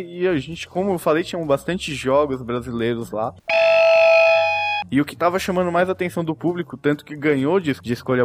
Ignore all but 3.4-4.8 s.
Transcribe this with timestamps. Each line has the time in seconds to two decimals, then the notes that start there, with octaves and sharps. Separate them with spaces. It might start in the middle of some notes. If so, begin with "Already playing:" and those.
3.50 E5 G#5 A5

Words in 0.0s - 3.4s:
E a gente, como eu falei, tinham bastante jogos brasileiros lá.